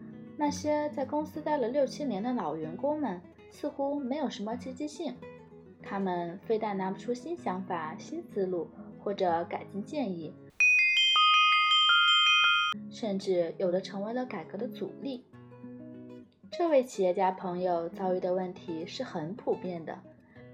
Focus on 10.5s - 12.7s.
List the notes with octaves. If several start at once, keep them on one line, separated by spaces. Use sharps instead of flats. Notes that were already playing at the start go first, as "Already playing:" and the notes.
D#7
C7
G7
D#6
D#7
C7
G7
F6
G7
D#7
F6